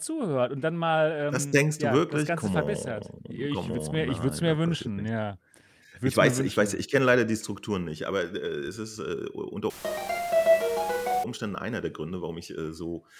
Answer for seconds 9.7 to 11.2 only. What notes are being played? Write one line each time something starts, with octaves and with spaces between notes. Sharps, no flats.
D#5
G5
F5
E5
E5
A#4
G#5
B4
F#5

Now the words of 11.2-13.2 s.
Umständen einer der Gründe, warum ich äh, so